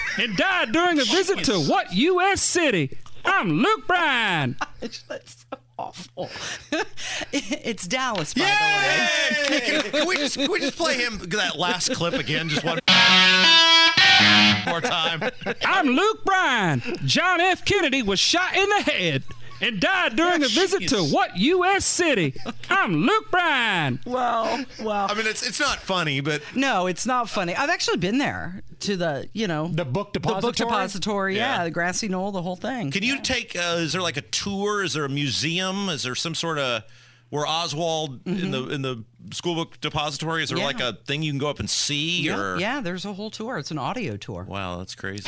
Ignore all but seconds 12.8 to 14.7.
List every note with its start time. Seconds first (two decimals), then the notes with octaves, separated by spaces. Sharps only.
12.89 F#3 A#3
13.09 F#3
13.44 E4
13.98 F#4 G4
14.20 G#2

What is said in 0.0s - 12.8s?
and died during a visit to what U.S. city? I'm Luke Bryan. That's so awful. it's Dallas, by the way. Can, can we just can we just play him that last clip again, just one